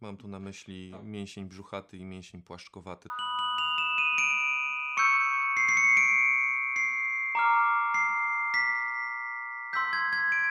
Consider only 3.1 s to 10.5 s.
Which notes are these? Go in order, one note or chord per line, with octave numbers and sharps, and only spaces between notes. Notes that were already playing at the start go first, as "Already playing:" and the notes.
Already playing: B5 D#6 F#6
F#7
F#7
F7
E7
D#7
D7
C#6 E6 G6 C#7
C7
C7
C#7
D7
C7
A#5 D6 F6
C7
B6
C6 E6 G6 B6
G#6
G#6
D7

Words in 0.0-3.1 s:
Mam tu na myśli tak. mięsień brzuchaty i mięsień płaszczkowaty.